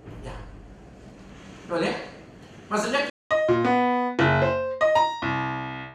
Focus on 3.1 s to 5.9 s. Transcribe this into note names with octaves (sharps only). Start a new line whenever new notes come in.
D#5
A#2
B3
F#1
C5
D#5
A#5
C2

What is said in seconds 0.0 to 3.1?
Betul ya? Maksudnya